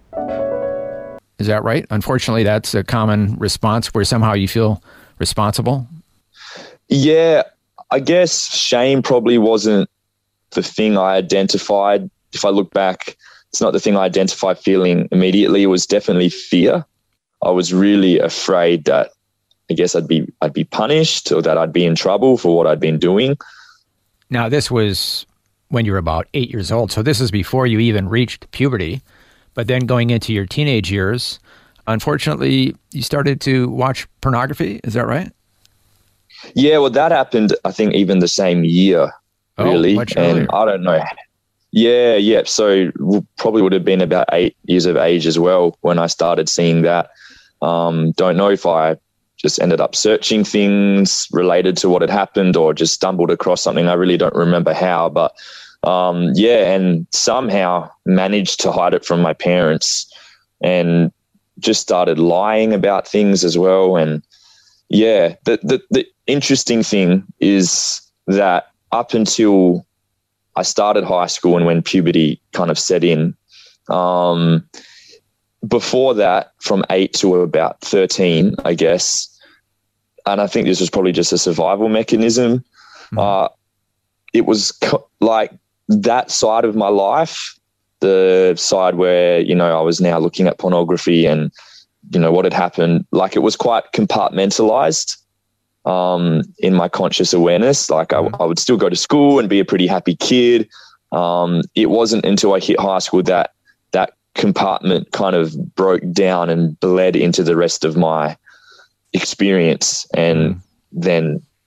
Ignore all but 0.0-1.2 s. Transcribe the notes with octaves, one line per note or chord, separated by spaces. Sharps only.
E5
B2 A3 D4 D5 F#5
C#5 E5
C#5
B4
C#5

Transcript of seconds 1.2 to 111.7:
Is that right? Unfortunately, that's a common response where somehow you feel responsible. Yeah, I guess shame probably wasn't the thing I identified. If I look back, it's not the thing I identified feeling immediately. It was definitely fear. I was really afraid that I guess I'd be I'd be punished or that I'd be in trouble for what I'd been doing. Now, this was when you were about eight years old. So, this is before you even reached puberty. But then going into your teenage years, unfortunately, you started to watch pornography. Is that right? Yeah, well, that happened. I think even the same year. Oh, really. and earlier. I don't know. Yeah, yeah. So probably would have been about eight years of age as well when I started seeing that. Um, don't know if I just ended up searching things related to what had happened or just stumbled across something. I really don't remember how, but um, yeah, and somehow managed to hide it from my parents and just started lying about things as well. And yeah, the, the, the interesting thing is that up until I started high school and when puberty kind of set in, um, before that, from eight to about 13, I guess, and I think this was probably just a survival mechanism, uh, it was co- like that side of my life, the side where, you know, I was now looking at pornography and, you know, what had happened, like it was quite compartmentalized um, in my conscious awareness. Like I, I would still go to school and be a pretty happy kid. Um, it wasn't until I hit high school that that compartment kind of broke down and bled into the rest of my experience, and then